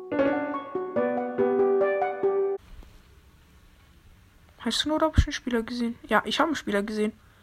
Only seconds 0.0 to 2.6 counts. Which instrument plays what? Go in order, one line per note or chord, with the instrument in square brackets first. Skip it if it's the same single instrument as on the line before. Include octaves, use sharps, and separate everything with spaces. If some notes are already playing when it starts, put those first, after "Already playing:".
Already playing: [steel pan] F#4
[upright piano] D4 [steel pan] B4
[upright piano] C#4
D4
[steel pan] F#5
C#6
F#4
[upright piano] B3 [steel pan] D5
[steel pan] F#5
[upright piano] B3 [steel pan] G4
[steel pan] G4
D5
F#5
G4